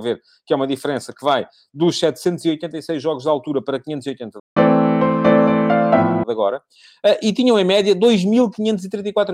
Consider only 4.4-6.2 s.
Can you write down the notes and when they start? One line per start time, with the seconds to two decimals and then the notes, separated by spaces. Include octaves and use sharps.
4.56 E3 A3 C4 D5
5.01 C5
5.24 E3 A3 C4 D5
5.47 D5
5.70 D5 F5
5.92 A2 F3 B3 E5 G5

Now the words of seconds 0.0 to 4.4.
ver que é uma diferença que vai dos 786 jogos de altura para 580